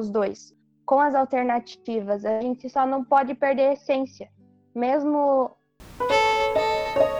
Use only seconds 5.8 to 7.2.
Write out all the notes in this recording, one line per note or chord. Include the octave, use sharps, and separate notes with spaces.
B4
A4 C#5
A4 D#5
C#5
D#5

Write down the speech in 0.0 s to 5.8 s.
os dois com as alternativas. A gente só não pode perder a essência. Mesmo